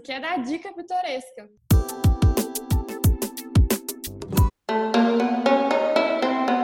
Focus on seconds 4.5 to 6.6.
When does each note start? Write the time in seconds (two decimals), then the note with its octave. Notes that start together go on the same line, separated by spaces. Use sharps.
4.69 A3
4.94 A#3
5.20 B3
5.46 C#4
5.71 D#4
5.96 E4
6.22 C4
6.48 B3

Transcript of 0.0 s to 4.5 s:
que é da dica pitoresca.